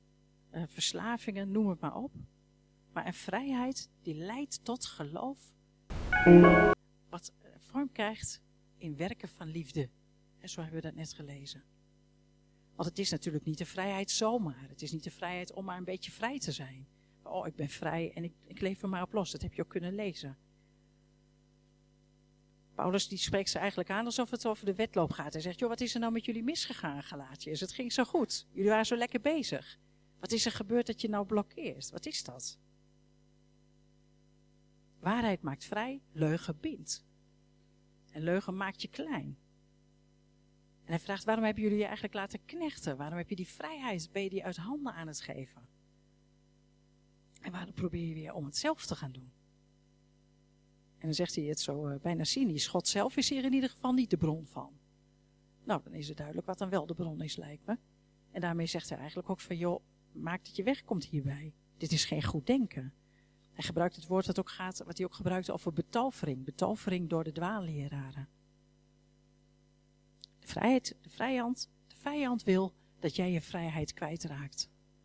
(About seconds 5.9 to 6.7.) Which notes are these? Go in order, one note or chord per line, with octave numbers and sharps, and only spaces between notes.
F#5 G#5
D#3 F3
G#3 E4 C#5 F#5